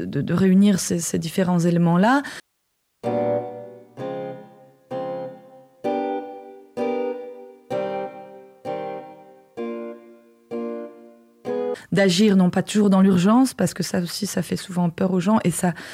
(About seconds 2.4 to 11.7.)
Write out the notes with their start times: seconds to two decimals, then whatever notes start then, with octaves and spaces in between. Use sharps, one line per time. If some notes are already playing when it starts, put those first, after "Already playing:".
3.03 A#2 G3 B3 D4 F#4
3.97 C#3 F3 G#3 C4
4.91 C#3 F3 G#3 C4
5.84 B3 D4 G4 A#4
6.77 B3 D4 G4 A#4
7.70 D#3 G3 C4
8.65 D#3 G3 C4
9.57 A#3 D4 F4
10.51 A#3 D4 F4
11.45 G#3 B3 E4 G#4 B4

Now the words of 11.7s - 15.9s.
d'agir non pas toujours dans l'urgence parce que ça aussi ça fait souvent peur aux gens et ça,